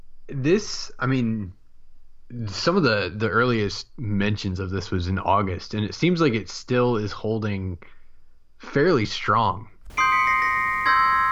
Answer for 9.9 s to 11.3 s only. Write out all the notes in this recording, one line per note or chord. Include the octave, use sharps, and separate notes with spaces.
C6 D#6 G6 C7 D7
B6 C#7
A#6 C7
A#6 C7
C6 E6 G6 G#6 A#6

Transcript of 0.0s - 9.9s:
this, I mean, some of the the earliest mentions of this was in August, and it seems like it still is holding fairly strong.